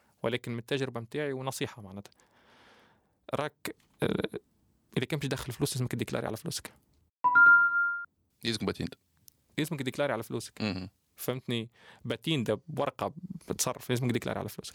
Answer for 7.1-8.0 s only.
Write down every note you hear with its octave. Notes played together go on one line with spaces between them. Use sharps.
B5
F6
F6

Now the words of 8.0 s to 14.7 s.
يلزم patente لازمك تديكلاري على فلوسك. فهمتني؟ patente بورقة بتصرف لازمك ديكلاري على فلوسك.